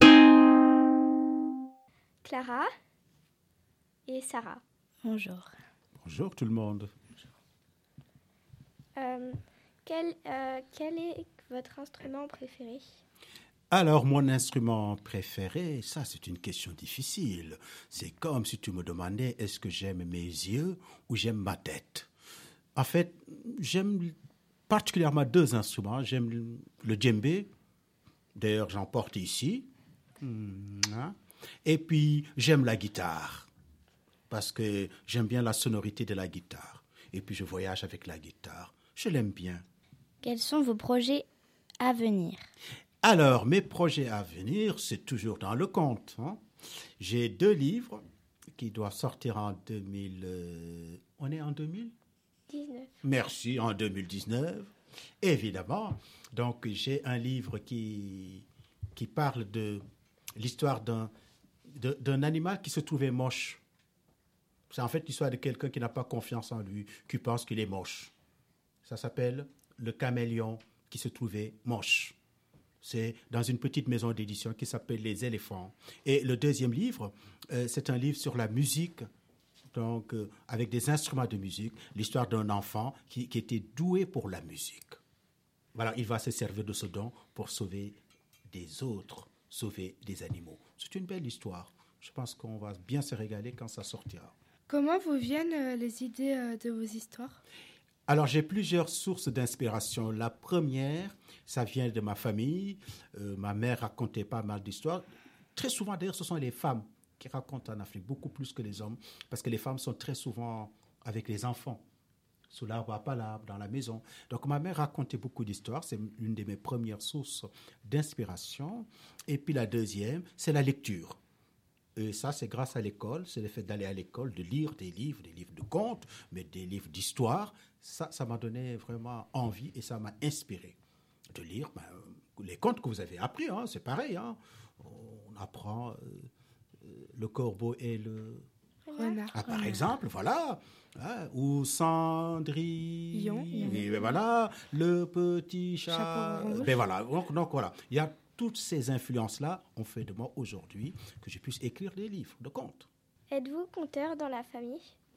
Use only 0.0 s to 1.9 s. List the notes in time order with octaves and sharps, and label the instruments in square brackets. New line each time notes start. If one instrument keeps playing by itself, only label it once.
[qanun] C4 D#4 G#5